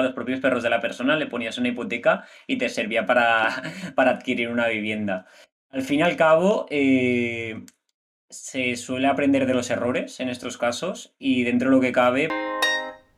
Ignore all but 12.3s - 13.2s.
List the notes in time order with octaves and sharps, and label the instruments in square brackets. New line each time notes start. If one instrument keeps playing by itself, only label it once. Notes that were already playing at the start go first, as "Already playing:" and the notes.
Already playing: [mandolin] C4 D#4 G#4
A#5